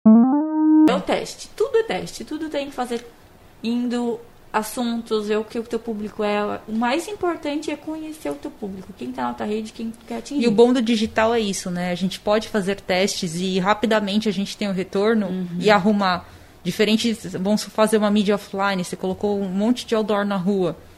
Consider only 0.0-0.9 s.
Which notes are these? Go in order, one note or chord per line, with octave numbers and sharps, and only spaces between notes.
A3
A#3
C4
D4
D#4